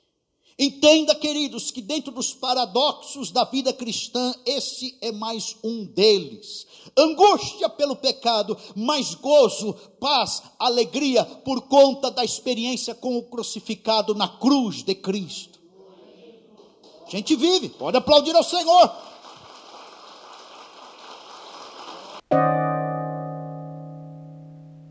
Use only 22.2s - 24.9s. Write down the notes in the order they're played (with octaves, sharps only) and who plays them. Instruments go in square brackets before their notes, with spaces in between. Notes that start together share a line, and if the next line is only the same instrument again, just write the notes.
[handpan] D#3 C#4 C5 D5 D#5 F#5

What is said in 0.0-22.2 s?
Entenda, queridos, que dentro dos paradoxos da vida cristã, esse é mais um deles. Angústia pelo pecado, mas gozo, paz, alegria por conta da experiência com o crucificado na cruz de Cristo. Gente vive, pode aplaudir ao Senhor.